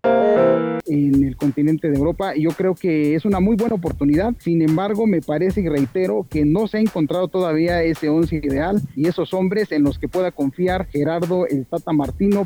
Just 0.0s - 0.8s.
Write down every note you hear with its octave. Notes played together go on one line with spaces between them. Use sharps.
C3 A#3
G#3
C3 E3